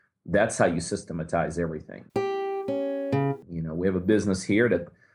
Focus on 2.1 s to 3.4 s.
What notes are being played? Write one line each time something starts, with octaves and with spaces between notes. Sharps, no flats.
G4
C#4
C#3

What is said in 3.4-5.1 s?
You know, we have a business here that